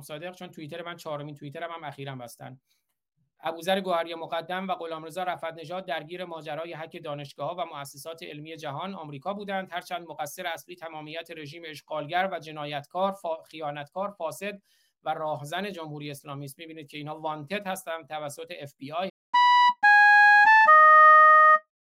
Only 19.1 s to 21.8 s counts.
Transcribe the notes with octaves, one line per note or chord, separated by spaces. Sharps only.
B5
G#5
A5
D#5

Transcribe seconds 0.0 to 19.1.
صادق چون توییتر من چهارمین توییترم هم اخیرا بستن. ابوذر گوهری مقدم و غلامرضا رفعت نژاد درگیر ماجرای حک دانشگاه و مؤسسات علمی جهان آمریکا بودند. هرچند مقصر اصلی تمامیت رژیم اشغالگر و جنایتکار فا... خیانتکار فاسد و راهزن جمهوری اسلامی است می‌بینید که اینا وانتد هستن توسط اف بی آی